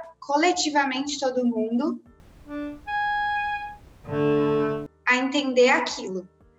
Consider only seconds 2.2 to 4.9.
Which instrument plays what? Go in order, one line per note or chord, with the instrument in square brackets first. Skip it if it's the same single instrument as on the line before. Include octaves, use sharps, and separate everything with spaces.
[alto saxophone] D4
G#5
[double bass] D3 [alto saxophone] A3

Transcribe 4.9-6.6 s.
a entender aquilo.